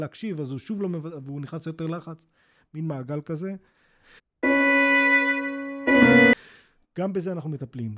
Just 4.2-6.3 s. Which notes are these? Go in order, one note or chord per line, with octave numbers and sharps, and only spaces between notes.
C#4 B4
C#4 B4
B3
A#3
B3